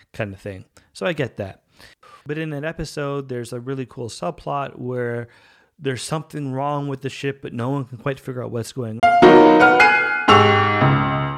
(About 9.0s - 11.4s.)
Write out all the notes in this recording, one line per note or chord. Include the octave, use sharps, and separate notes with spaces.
F5
F#3 A#3 B3 D#4 F4 F#4
B4 F#5 F6
G#5 F#6 C7 D#7
G#2 G4 G#4 C#6 E6 F7
C#2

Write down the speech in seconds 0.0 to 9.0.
kind of thing. So I get that. But in that episode, there's a really cool subplot where there's something wrong with the ship, but no one can quite figure out what's going